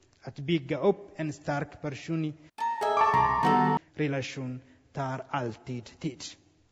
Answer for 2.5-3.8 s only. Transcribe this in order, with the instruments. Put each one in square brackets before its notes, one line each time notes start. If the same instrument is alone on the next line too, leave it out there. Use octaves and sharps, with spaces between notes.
[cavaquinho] A5 A#5
[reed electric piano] G#4 A4 D#5 [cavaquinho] E5 G#5
[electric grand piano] A5 C#6 D6
[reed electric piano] C2 C6 [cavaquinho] A5 [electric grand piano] A#5
[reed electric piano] D#3 G3 B3 [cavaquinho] D#4 F#4 A4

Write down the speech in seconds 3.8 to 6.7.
relation tar alltid tid.